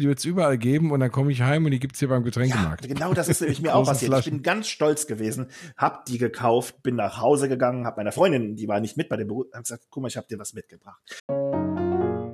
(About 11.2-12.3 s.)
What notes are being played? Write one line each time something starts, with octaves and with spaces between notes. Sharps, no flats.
C#3 C#4
F#2 D#4
F#2 F4
F#4
A#2 G#4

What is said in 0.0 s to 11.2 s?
die wird's überall geben und dann komme ich heim und die gibt's hier beim ja, Getränkemarkt. genau das ist nämlich mir auch passiert. Ich Flaschen. bin ganz stolz gewesen, hab die gekauft, bin nach Hause gegangen, hab meiner Freundin, die war nicht mit bei dem Beruf, hab gesagt, guck mal, ich hab dir was mitgebracht.